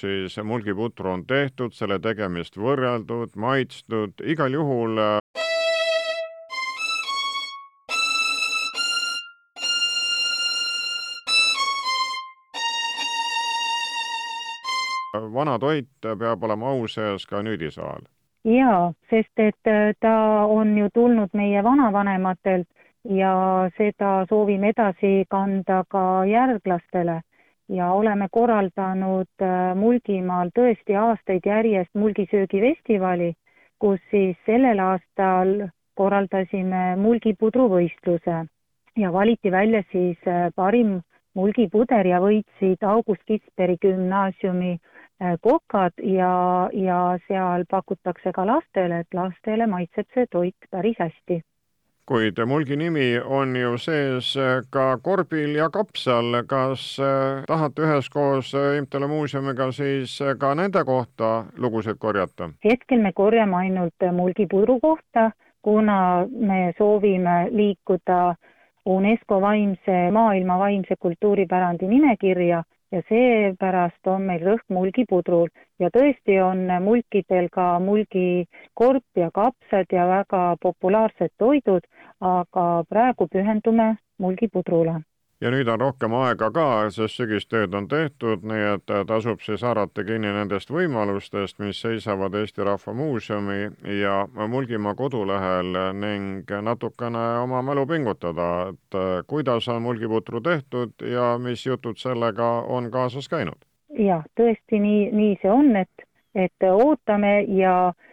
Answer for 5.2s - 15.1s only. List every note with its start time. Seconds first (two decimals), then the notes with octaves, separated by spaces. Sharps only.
5.36 E5
6.49 C6
6.78 E6
7.06 C#6
7.90 E6
8.75 F6
9.60 F6
11.28 E6
11.56 C#6
11.85 C6
12.55 A#5
12.98 A#5
14.66 C6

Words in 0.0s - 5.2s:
siis mulgiputru on tehtud, selle tegemist võrreldud, maitstud, igal juhul